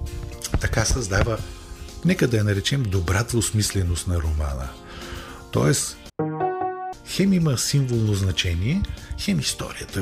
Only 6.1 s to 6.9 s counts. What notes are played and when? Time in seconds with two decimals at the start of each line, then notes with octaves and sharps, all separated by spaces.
6.19 D#3
6.40 F#4
6.61 F#4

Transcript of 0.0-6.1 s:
така създава, нека да я наречем добра двусмисленост на романа. Тоест,